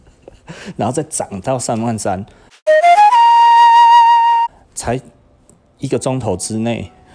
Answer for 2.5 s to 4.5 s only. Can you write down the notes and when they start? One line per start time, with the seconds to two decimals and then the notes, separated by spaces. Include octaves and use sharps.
2.67 D#5
2.82 F5
2.96 G#5
3.11 B5
3.15 A#5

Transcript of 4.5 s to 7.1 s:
才一个钟头之内。